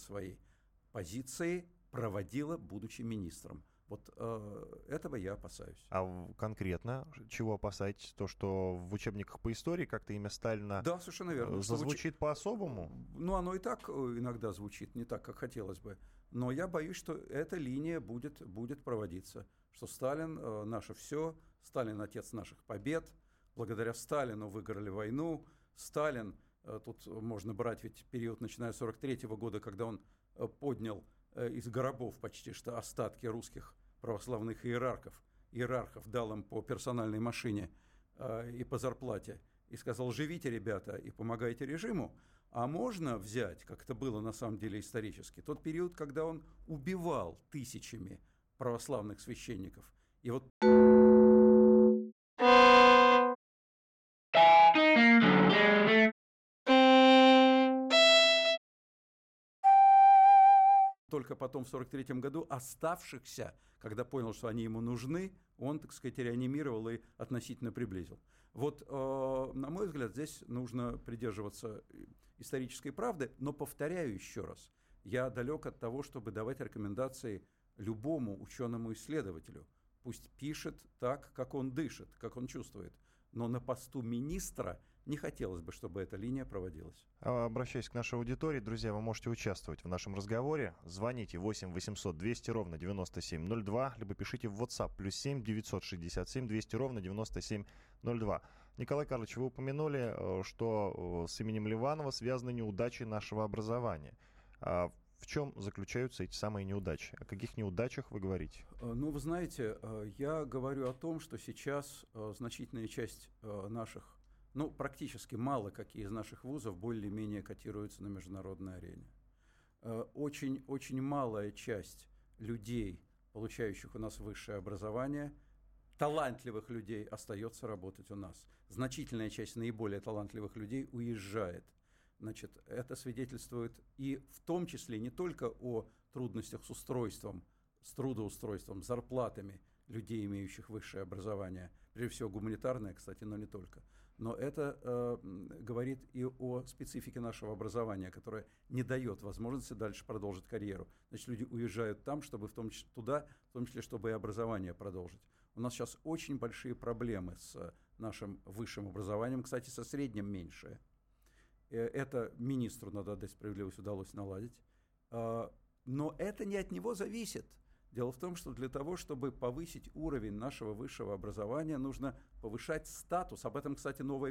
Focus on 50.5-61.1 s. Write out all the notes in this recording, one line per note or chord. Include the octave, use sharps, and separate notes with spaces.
A3 F#4 B4
B3 C5
E5 G#5
D#4
A#3
F#2 D3
G#3 G4
A3
C4
E5
G5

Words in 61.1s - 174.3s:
только потом в 43 году оставшихся, когда понял, что они ему нужны, он, так сказать, реанимировал и относительно приблизил. Вот, э, на мой взгляд, здесь нужно придерживаться исторической правды, но повторяю еще раз, Я далек от того, чтобы давать рекомендации любому ученому-исследователю. Пусть пишет так, как он дышит, как он чувствует. Но на посту министра не хотелось бы, чтобы эта линия проводилась. А, обращаясь к нашей аудитории, друзья, вы можете участвовать в нашем разговоре. Звоните 8 800 200 ровно 9702, либо пишите в WhatsApp плюс 7 967 200 ровно 9702. Николай Карлович, вы упомянули, э, что э, с именем Ливанова связаны неудачи нашего образования. А в чем заключаются эти самые неудачи? О каких неудачах вы говорите? Э, ну, вы знаете, я говорю о том, что сейчас значительная часть наших ну, практически мало какие из наших вузов более-менее котируются на международной арене. Очень-очень э, малая часть людей, получающих у нас высшее образование, талантливых людей остается работать у нас. Значительная часть наиболее талантливых людей уезжает. Значит, это свидетельствует и в том числе не только о трудностях с устройством, с трудоустройством, зарплатами людей, имеющих высшее образование, прежде всего гуманитарное, кстати, но не только, но это э, говорит и о специфике нашего образования, которое не дает возможности дальше продолжить карьеру. Значит, люди уезжают там, чтобы в том числе, туда, в том числе, чтобы и образование продолжить. У нас сейчас очень большие проблемы с нашим высшим образованием, кстати, со средним меньшее. Э, это министру, надо отдать справедливость, удалось наладить. Э, но это не от него зависит. Дело в том, что для того, чтобы повысить уровень нашего высшего образования, нужно повышать статус. Об этом, кстати, новая